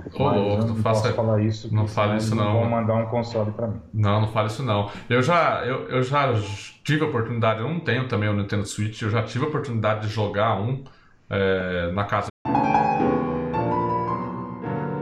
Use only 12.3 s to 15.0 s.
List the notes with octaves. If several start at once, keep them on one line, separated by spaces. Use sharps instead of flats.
D2 C#3 E3 A3 C#4 A5
G#5
G5
G#5
D#2 C#3 E3 G#3 B3
A#2 F3 A#3 D4 A5
B5
B5
C2 B2 F#3 C6
G2 D3 F#3 A#3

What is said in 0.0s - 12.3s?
Ô, mas eu não faça... posso falar isso. Não fale isso não. Vão mandar um console para mim. Não, não fale isso não. Eu já, eu, eu já tive a oportunidade, eu não tenho também o Nintendo Switch, eu já tive a oportunidade de jogar um é, na casa